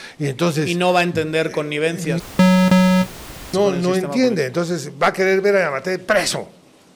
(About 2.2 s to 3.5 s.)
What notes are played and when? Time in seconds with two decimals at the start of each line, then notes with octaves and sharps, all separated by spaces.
2.39 F#3
2.72 F#3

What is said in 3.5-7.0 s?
no, con el no entiende, entonces va a querer ver a Yamatei preso.